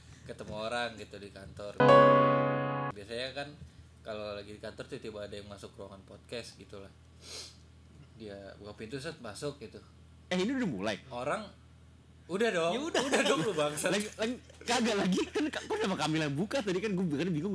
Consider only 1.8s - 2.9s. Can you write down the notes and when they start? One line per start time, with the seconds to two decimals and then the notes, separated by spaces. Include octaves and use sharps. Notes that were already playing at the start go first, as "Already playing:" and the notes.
Already playing: C#3 G#3 B3 B4
1.89 C#5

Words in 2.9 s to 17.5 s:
Biasanya kan kalau lagi di kantor tiba-tiba ada yang masuk ruangan podcast gitu lah. Dia buka pintu set masuk gitu. eh ini udah mulai Orang udah dong, Ya udah. udah dong lu bangsa. lagi, lagi kagak lagi kan kok nama Kamil yang buka tadi kan gue kan bingung